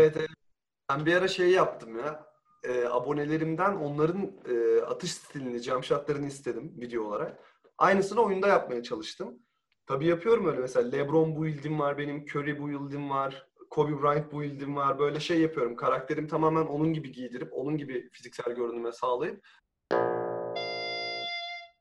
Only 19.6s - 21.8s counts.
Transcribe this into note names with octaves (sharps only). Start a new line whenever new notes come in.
A#1 B2
F5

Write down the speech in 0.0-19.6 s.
Evet, evet. Ben bir ara şey yaptım ya. E, abonelerimden onların e, atış stilini, jump shotlarını istedim video olarak. Aynısını oyunda yapmaya çalıştım. Tabii yapıyorum öyle mesela LeBron build'im var benim, Curry build'im var, Kobe Bryant build'im var. Böyle şey yapıyorum. Karakterim tamamen onun gibi giydirip, onun gibi fiziksel görünüme sağlayıp